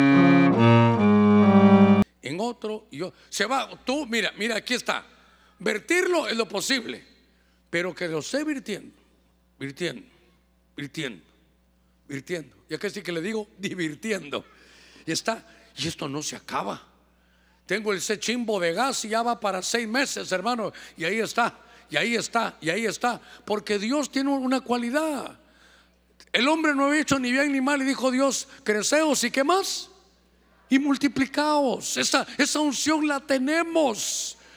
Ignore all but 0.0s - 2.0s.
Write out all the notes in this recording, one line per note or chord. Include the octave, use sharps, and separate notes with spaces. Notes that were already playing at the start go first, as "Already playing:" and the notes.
Already playing: C#3
F3
A#2 A#3
G#2 G#3
G3